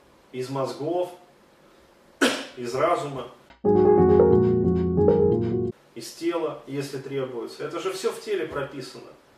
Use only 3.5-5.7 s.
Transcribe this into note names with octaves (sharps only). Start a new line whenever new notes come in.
G#2 F#3 G#4
F#4
G#4
F2 D#3 G#3 F#4
G#4
A#4
A#2 F3 G#3 F#4
F2 F3 G#3 F#4
F#2 D#3 G#3 G#4
A#4
G#4
A#2 F#3 F4
F#4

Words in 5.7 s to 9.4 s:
из тела, если требуется. Это же все в теле прописано.